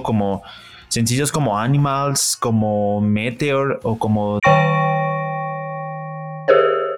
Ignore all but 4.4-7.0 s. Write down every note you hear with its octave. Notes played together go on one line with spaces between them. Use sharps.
D#3 C#5 G5 C#6 A#6 D7
G4 G#4 A#4 C5 C#5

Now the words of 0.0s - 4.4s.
como sencillos como Animals, como Meteor o como